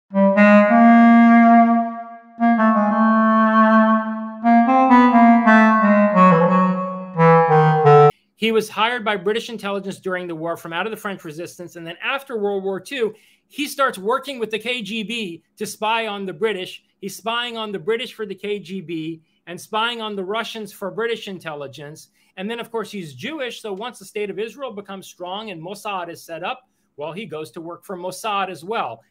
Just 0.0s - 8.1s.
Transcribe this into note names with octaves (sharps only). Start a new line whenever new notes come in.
G3
G#3
A#3
A#3
A3
G#3
A3
A#3
C4
B3
A#3
A3
G#3
F#3
E3
F3
F#3
E3
D#3
D3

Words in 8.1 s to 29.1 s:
he was hired by British intelligence during the war from out of the French resistance. And then after World War II, he starts working with the KGB to spy on the British. He's spying on the British for the KGB and spying on the Russians for British intelligence. And then, of course, he's Jewish. So once the state of Israel becomes strong and Mossad is set up, well, he goes to work for Mossad as well.